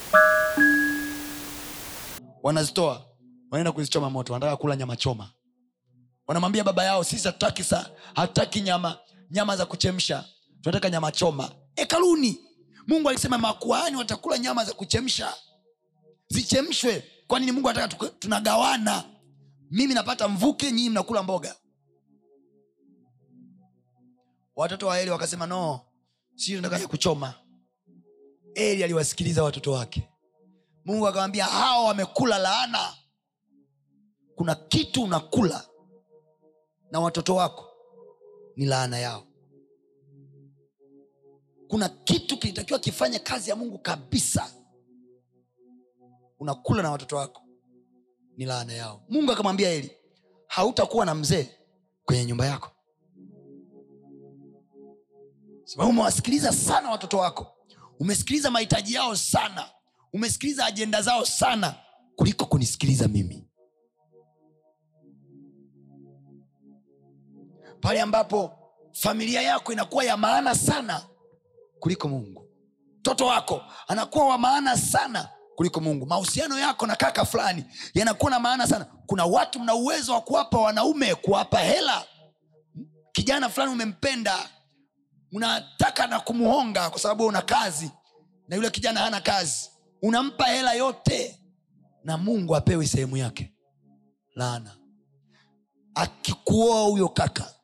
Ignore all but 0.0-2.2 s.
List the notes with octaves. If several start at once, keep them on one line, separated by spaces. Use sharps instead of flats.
D#5 D6 E6 F#6 G#6
D4 G#6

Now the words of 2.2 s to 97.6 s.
wanazitoa wanaenda kuzichoma moto wanataka kula nyama choma. Wanamwambia baba yao sisi hatutaki sa hatutaki nyama nyama za kuchemsha tunataka nyama choma. Hekaluni mungu alisema makuani watakula nyama za kuchemsha zichemshwe. Kwa nini mungu anataka tunagawana? Mimi napata mvuke nyinyi mnakula mboga. Watoto wa eli wakasema no sii tunataka kuchoma. Eli aliwasikiliza watoto wake. Mungu akawambia hawa wamekula laana. Kuna kitu unakula na watoto wako ni laana yao. Kuna kitu kilitakiwa kifanye kazi ya mungu kabisa unakula na watoto wako ni laana yao. Mungu akamwambia eli hautakuwa na mzee kwenye nyumba yako. Sababu umewasikiliza sana watoto wako. Umesikiliza mahitaji yao sana. Umesikiliza ajenda zao sana kuliko kunisikiliza mimi. Pale ambapo familia yako inakuwa ya maana sana kuliko mungu. Mtoto wako anakuwa wa maana sana kuliko mungu. Mahusiano yako na kaka fulani yanakuwa na maana sana. Kuna watu mna uwezo wa kuwapa wanaume kuwapa hela. Kijana fulani umempenda unataka na kumhonga kwa sababu una kazi na yule kijana hana kazi. Unampa hela yote na mungu apewi sehemu yake. Laana. Akikuoa huyo kaka